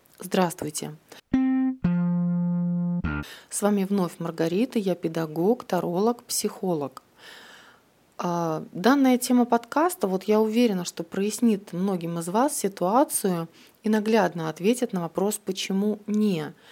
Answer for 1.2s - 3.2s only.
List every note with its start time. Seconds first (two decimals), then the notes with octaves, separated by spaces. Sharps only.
1.34 C4
1.84 F3
3.04 D2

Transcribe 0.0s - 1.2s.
Здравствуйте!